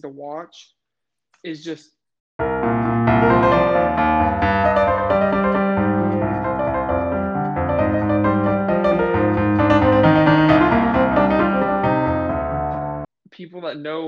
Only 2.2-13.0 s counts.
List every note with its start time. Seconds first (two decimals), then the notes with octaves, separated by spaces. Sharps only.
2.39 C2 A#4
2.63 A#2
2.85 A#2
3.07 C2
3.22 A#4
3.30 F3 C5
3.43 C5
3.52 F3 D5
3.75 D#2
3.97 D#2
4.20 G2
4.42 G2
4.64 G2 D#5
4.76 D5
4.87 G2 C5
4.98 C5
5.10 G3 D5
5.21 D#5
5.32 G3 D5
5.44 C5
5.54 G3 D5
5.77 G#2
5.99 F3
6.21 C2
6.44 C2 C5
6.59 D5
6.67 C2
6.74 C5
6.89 F2 D5
7.12 G3
7.35 D3
7.56 F2
7.69 D5
7.79 G#2 D#5
7.94 D#5
8.02 G#2
8.09 D5
8.24 G3 C5
8.46 G3 D5
8.68 F3 D#5
8.84 D5
8.92 F3
8.99 A#4
9.14 G#2
9.37 G#2
9.59 G#2 D4
9.70 D4
9.81 G#2 C4
9.92 C4
10.03 D#3 D#4
10.15 D#4
10.26 D#3 D4
10.38 D#4
10.49 C2 D#4
10.61 F4
10.71 C2 A#3
10.82 A#3
10.94 C2 C4
11.11 D#4
11.16 G3 D4
11.30 D#4
11.39 G3 F4
11.53 C4
11.61 G3
11.68 D4
11.83 C3 D#4
12.06 F2
12.29 D2
12.51 D3
12.74 D2